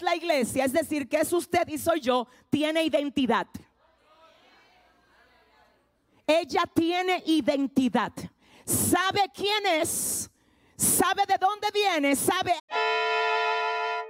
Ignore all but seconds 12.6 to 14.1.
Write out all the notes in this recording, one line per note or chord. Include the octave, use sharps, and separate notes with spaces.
A4 D#5 F5 B5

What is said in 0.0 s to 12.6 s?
la iglesia, es decir, que es usted y soy yo, tiene identidad. Ella tiene identidad. Sabe quién es, sabe de dónde viene, sabe